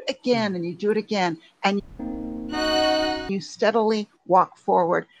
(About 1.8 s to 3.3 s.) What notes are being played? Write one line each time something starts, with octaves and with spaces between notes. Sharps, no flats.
A#3 C4 D#4
C#4 D#4 F#4 D#5 F#6